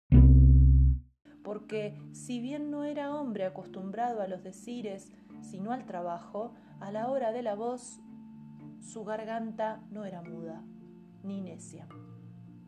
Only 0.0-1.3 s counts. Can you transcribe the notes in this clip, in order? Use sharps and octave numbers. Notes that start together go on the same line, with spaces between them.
C2 B3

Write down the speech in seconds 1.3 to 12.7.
porque si bien no era hombre acostumbrado a los decires, sino al trabajo, a la hora de la voz, su garganta no era muda, ni necia.